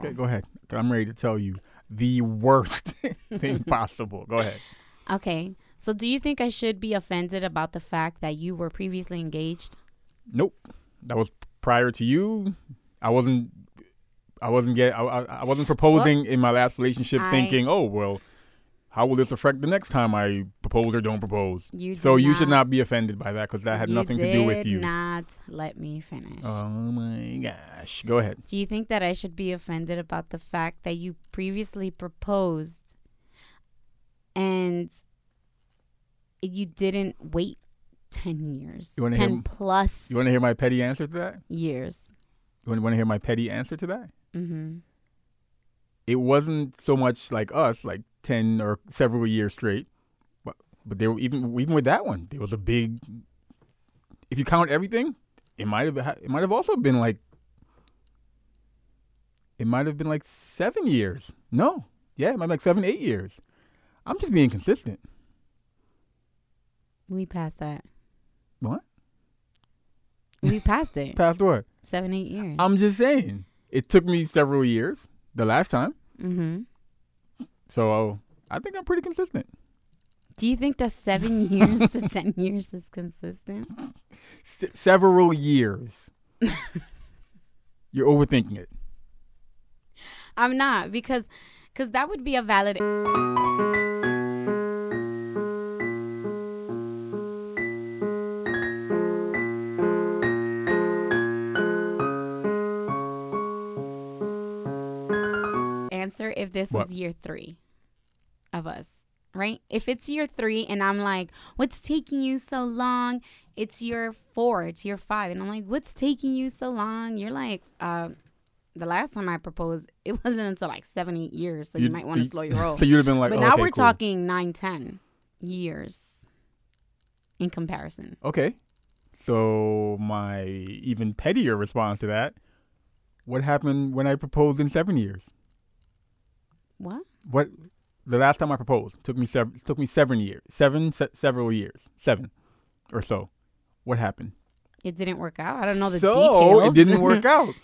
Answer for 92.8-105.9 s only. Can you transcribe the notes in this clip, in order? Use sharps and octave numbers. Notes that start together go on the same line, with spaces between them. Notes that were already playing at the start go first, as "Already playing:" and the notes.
Already playing: G#3
C#6
B2 D#6
B5
C#6
G#3
B6
B2 G#6
G#3
A#2 A#6
G#3
A#2 B6
G#3
A#2
G#3
A#2 B6
G#3
A#2 A#6
G#6
A#6
F3 G#3
A#2 B6
F3 G#3
A#2 A#6
F3 G#3 A#6
A#2 G#6
F3 G#3 F#6
C#3 D#6
G#3
C#3 C#6
G#3 C#6
C#3
G#3
C#3
G#3 G#6
F#6
F6
D#6
B2 C#6